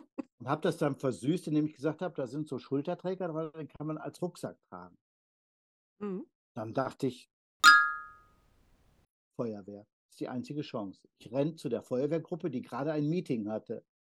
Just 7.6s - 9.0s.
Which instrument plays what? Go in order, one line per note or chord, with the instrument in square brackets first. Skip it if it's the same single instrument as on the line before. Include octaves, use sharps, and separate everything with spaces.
[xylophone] D#6 F6 G#6